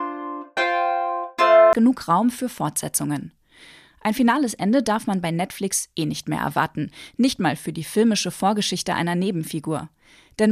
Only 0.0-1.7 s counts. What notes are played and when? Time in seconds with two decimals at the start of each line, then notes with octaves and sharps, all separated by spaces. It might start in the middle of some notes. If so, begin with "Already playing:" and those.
Already playing: D4 F4 C5
0.57 F4 C5 G5
1.39 A3 F4 C5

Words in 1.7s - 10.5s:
genug Raum für Fortsetzungen. Ein finales Ende darf man bei Netflix eh nicht mehr erwarten, nicht mal für die filmische Vorgeschichte einer Nebenfigur. Denn